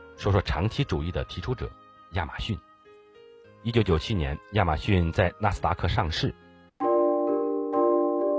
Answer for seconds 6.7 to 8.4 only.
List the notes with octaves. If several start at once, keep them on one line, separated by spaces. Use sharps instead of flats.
D4 F4 A#4 D5 G5 C6
D4 G4 A#4
D4 F4 A#4 D5 G5 C6
D4 G4 D5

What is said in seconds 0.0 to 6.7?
说说长期主义的提出者——亚马逊。一九九七年，亚马逊在纳斯达克上市，